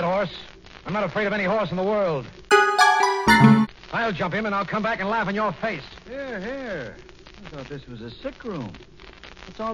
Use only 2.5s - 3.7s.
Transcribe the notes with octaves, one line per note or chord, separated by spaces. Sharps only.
G4 G#4 G#5 D#6 F#6
F#5 G#5 A5 D6 G#6
G4 B5
A#1 A3 A#5 F#6 A6 C7
C#3 G#3 A3